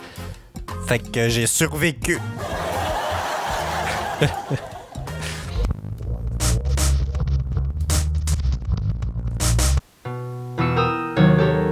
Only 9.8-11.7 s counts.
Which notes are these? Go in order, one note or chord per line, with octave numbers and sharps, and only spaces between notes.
B2
E2 B2 F4 E6 C#7
A#4 G5 D#6 E6
D#2 C3 D#3 F#3 C#5
G4 A4 A#4 C#5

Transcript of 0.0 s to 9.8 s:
Fait que j'ai survécu.